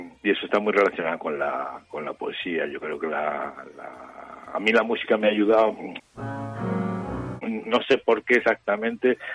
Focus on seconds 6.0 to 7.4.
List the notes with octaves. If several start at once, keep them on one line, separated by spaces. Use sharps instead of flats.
A2 C#3
A2 C3 F#3 G#3 A#3
B1 G2 C3 C#4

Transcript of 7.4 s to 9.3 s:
no sé por qué exactamente,